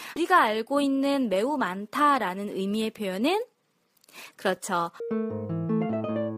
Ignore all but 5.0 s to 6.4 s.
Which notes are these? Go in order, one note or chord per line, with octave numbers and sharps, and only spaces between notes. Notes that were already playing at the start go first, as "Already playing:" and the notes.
Already playing: A#4
A3
G#2
E3
A3
F5
A2 E5
A2 D#5
D5